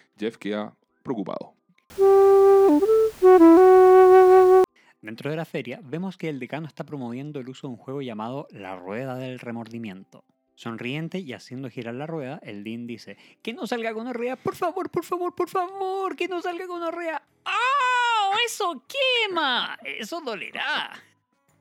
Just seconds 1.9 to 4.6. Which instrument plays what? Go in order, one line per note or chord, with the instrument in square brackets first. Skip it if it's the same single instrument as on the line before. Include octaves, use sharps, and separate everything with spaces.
[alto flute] G4
D4
G4
A4
F#4
E4
F#4